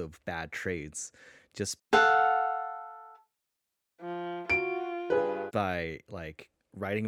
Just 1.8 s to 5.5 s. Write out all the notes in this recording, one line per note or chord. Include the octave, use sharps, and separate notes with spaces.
A4 F5 F#5
F3
F4 F#4 D7
G2 G#4 B4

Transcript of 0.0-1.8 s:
of bad trades just